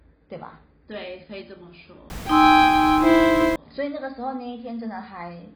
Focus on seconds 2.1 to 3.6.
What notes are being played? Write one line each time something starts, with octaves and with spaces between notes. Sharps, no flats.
D#4 G5 G#5 C6 E6
E4 C5